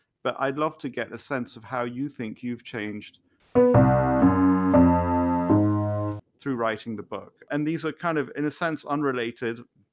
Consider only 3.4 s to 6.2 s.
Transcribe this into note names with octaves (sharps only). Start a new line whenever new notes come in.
B3
C2
F#2
F2
G#2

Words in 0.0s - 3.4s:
But I'd love to get a sense of how you think you've changed